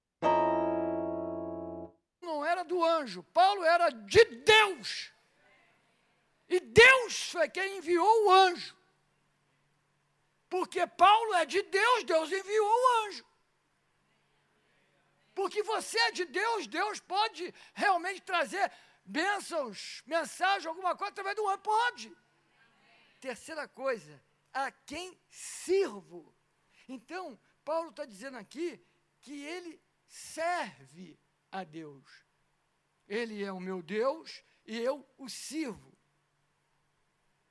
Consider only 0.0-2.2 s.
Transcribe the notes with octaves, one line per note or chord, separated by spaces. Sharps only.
F2 C#4 E4 D#5 G#5 A#5